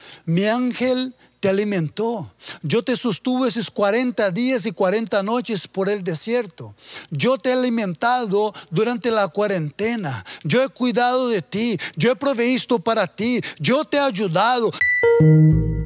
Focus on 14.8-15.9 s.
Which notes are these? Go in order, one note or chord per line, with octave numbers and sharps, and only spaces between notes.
B6
A#4
D#3
A1